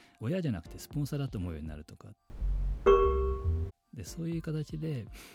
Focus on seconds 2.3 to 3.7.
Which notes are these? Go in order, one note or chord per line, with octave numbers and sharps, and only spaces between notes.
F#1
F1 G4 A#4 C#6
C2
E2